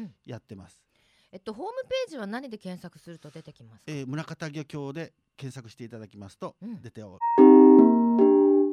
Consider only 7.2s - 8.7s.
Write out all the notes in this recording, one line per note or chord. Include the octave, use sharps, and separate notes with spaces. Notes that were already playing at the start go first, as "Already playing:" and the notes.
Already playing: A#5
C4 D#4 G4
A#3
D4 G4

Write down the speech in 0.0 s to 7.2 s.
やってます。うん、えっと、ホームページは何で検索すると出てきますえー、宗像漁協で検索していただきますと出て